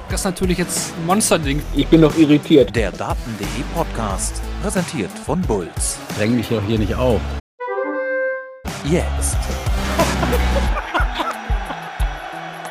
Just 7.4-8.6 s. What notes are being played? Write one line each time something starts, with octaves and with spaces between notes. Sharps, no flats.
B4
G4
C5
D4
C5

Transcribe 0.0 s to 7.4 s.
Das ist natürlich jetzt ein Monsterding. Ich bin noch irritiert. Der Daten.de Podcast, präsentiert von Bulls. Dräng mich doch hier nicht auf.